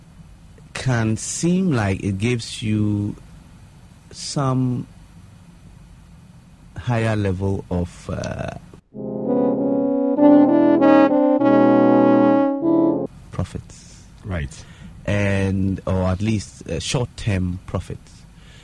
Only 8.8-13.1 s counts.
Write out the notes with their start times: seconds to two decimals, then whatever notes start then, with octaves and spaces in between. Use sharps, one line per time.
8.94 D2 C3 F3 G#3
9.25 B3 C#4
9.56 B3 C#4
10.17 E2 B2 G#3 C4 D4
10.48 D4 E4
10.79 C#4 D#4
11.09 C4 D4
11.40 B2 G#3 C#4 D#4
12.62 F2 C#3 F3 A3 D4 E4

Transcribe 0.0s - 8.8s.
can seem like it gives you some higher level of uh,